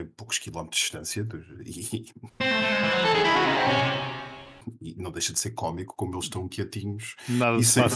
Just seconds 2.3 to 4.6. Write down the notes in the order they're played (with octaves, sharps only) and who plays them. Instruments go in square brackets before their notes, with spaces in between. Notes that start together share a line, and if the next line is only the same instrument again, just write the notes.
[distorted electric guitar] C4 [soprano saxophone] C5
[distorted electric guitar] A3
A3
G#3
E3
F#3
[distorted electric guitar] E3 [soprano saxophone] A4
[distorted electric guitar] D#3 [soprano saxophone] G#4
[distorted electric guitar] D#3 [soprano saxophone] E4
[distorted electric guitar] C#3 [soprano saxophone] F#4
[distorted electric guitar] C3 [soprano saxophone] D#4
[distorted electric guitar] C#3
[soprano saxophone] C4
[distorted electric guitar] C3 [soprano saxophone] C#4
[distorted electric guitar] C3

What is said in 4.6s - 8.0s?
e não deixa de ser cómico como eles estão quietinhos Nada e se sem passa.